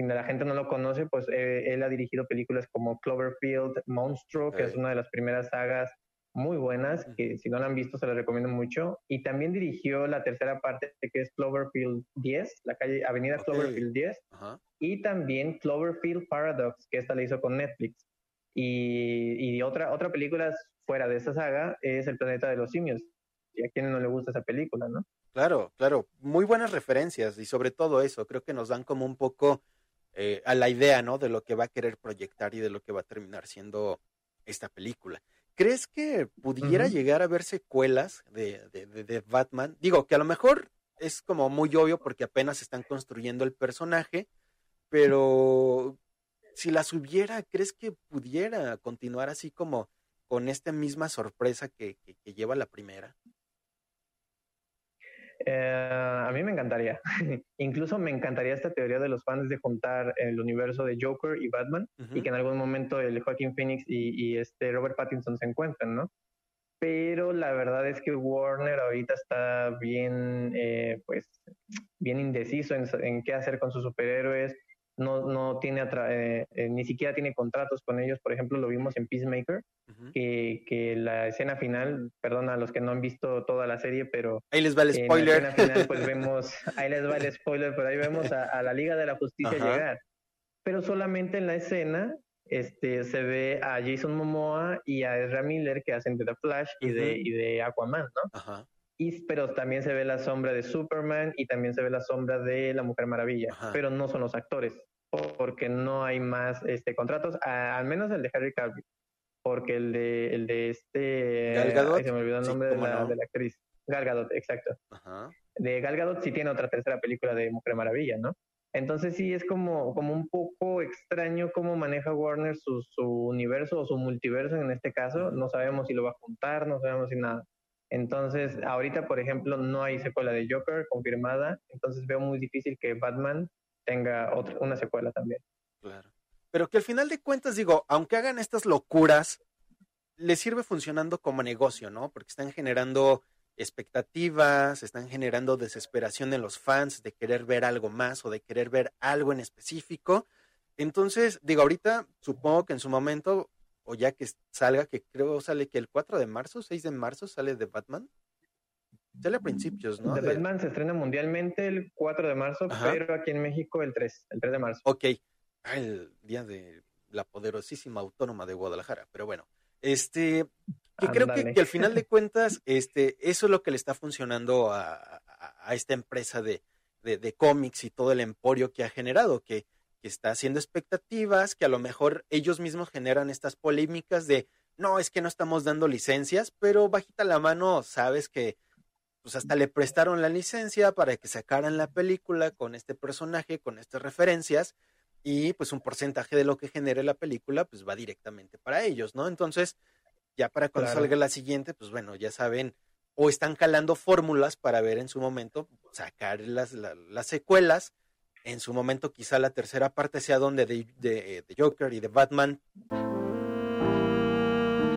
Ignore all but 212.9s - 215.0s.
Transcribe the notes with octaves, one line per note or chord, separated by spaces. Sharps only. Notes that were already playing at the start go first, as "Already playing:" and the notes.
Already playing: A2 A3 C4
G3
A#3
A1 A2 G3
D#3 A3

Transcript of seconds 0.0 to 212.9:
la gente no lo conoce, pues eh, él ha dirigido películas como Cloverfield, Monstruo, que es una de las primeras sagas muy buenas, que si no la han visto se las recomiendo mucho. Y también dirigió la tercera parte, que es Cloverfield 10, la calle Avenida Ok. Cloverfield 10, Ajá. y también Cloverfield Paradox, que esta la hizo con Netflix. Y, y otra, otra película fuera de esa saga es El planeta de los simios. Y a quienes no le gusta esa película, ¿no? Claro, claro, muy buenas referencias y sobre todo eso, creo que nos dan como un poco eh, a la idea, ¿no? De lo que va a querer proyectar y de lo que va a terminar siendo esta película. ¿Crees que pudiera llegar a haber secuelas de, de, de- de Batman? Digo, que a lo mejor es como muy obvio porque apenas están construyendo el personaje, pero si las hubiera, ¿crees que pudiera continuar así como con esta misma sorpresa que, que- que lleva la primera? Eh, a mí me encantaría. Incluso me encantaría esta teoría de los fans de juntar el universo de Joker y Batman y que en algún momento el Joaquin Phoenix y, y este Robert Pattinson se encuentren, ¿no? Pero la verdad es que Warner ahorita está bien, eh, pues, bien indeciso en, en qué hacer con sus superhéroes. No, no tiene atra- eh, eh, ni siquiera tiene contratos con ellos. Por ejemplo, lo vimos en Peacemaker, que, que la escena final, perdón a los que no han visto toda la serie, pero Ahí les va el en la spoiler. escena final, pues vemos, ahí les va el spoiler, pero ahí vemos a, a la Liga de la Justicia Ajá. llegar. Pero solamente en la escena este, se ve a Jason Momoa y a Ezra Miller que hacen de The Flash y, de, y de Aquaman, ¿no? Ajá. Y, pero también se ve la sombra de Superman y también se ve la sombra de la Mujer Maravilla, Ajá. pero no son los actores, porque no hay más este, contratos, a- al menos el de Harry Cavill, porque el de, el de este... Gal Gadot, ay, se me olvidó el sí, nombre de, cómo la, no. de la actriz. Gal Gadot, exacto Ajá. de Gal Gadot sí tiene otra tercera película de Mujer Maravilla, ¿no? Entonces sí es como, como un poco extraño cómo maneja Warner su, su universo o su multiverso en este caso. No sabemos si lo va a juntar, no sabemos si nada. Entonces, ahorita, por ejemplo, no hay secuela de Joker confirmada, entonces veo muy difícil que Batman tenga otra, una secuela también. Claro. Pero que al final de cuentas, digo, aunque hagan estas locuras, les sirve funcionando como negocio, ¿no? Porque están generando expectativas, están generando desesperación en los fans de querer ver algo más o de querer ver algo en específico. Entonces, digo, ahorita supongo que en su momento, o ya que salga, que creo sale que el 4 de marzo, 6 de marzo sale de Batman. Sale a principios, ¿no? The De- Batman se estrena mundialmente el 4 de marzo, Ajá. pero aquí en México el 3, el 3 de marzo. Ok, Ah, el día de la poderosísima autónoma de Guadalajara, pero bueno, este, que creo que, al final de cuentas, este, eso es lo que le está funcionando a, a- a esta empresa de, de, de cómics y todo el emporio que ha generado, que, que está haciendo expectativas, que a lo mejor ellos mismos generan estas polémicas de, no, es que no estamos dando licencias, pero bajita la mano, sabes que pues hasta le prestaron la licencia para que sacaran la película con este personaje, con estas referencias, y pues un porcentaje de lo que genere la película, pues va directamente para ellos, ¿no? Entonces, ya para cuando Claro. salga la siguiente, pues bueno, ya saben, o están calando fórmulas para ver en su momento, sacar las, la- las secuelas, en su momento quizá la tercera parte sea donde de, de- de Joker y de Batman